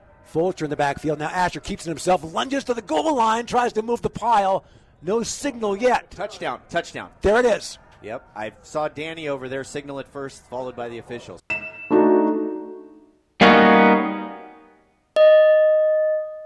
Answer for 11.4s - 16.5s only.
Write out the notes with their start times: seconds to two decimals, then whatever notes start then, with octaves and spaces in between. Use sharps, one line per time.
11.50 E7
11.90 A3 D4 D#4 F#4
13.41 G3 A#3 B3 C#4 D#4 F#4
15.16 D#5